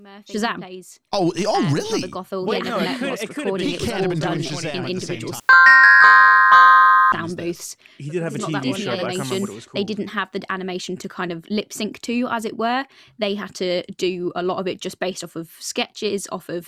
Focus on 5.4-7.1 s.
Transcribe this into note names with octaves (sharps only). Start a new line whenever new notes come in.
C6 F6 G6
A#6
G#6
C6 D#6 G6
C6 D#6 G6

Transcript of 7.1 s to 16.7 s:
time as sound booths. He did have a It's not that TV show, but I can't remember animation. what it was They didn't have the animation to kind of lip sync to, as it were. They had to do a lot of it just based off of sketches, off of